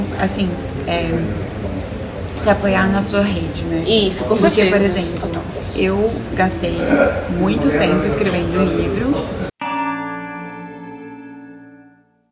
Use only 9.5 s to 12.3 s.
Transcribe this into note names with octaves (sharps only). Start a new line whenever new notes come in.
A#1 C#4 D4 A4 F#5 A#5 D6 G#6